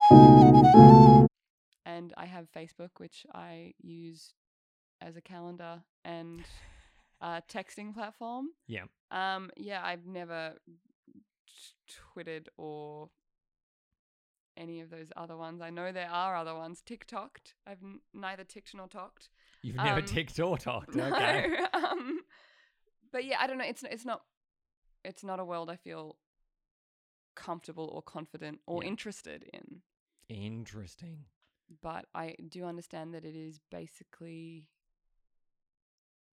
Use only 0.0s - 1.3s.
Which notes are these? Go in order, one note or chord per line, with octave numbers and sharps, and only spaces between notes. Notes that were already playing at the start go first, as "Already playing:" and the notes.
Already playing: G#5
C#2 B2 A3 D#4
F#5
G#5
F#5
C#2 B2 A3 G#5
A5
G#5